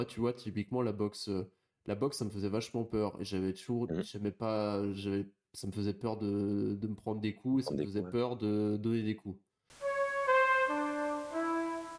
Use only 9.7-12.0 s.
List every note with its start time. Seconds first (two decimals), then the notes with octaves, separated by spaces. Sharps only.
9.83 C#5
10.27 C5
10.69 D4
11.33 E4